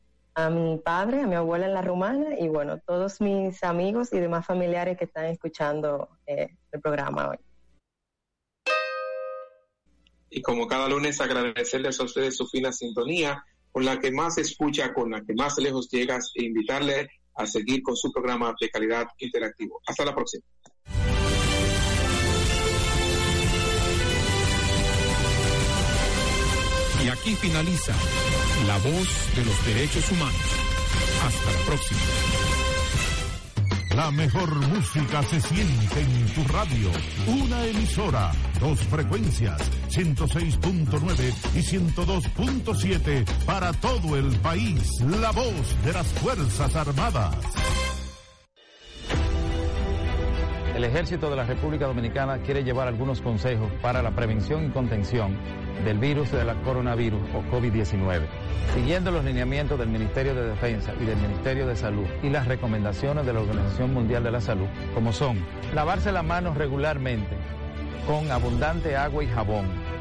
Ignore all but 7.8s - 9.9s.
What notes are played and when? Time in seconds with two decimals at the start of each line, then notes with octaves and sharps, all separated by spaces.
8.66 C5 D#5